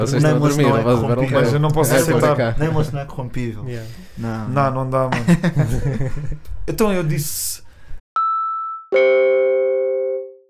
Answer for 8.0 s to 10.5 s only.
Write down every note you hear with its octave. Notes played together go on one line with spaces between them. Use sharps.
E6
G4 C5 C#7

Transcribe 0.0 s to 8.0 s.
Vocês o estão a dormir. não é corrompível. Mas eu não posso É, aceitar. pode cá. Nameless não é corrompível. Yeah. Não. Não, não dá, mano. então eu disse,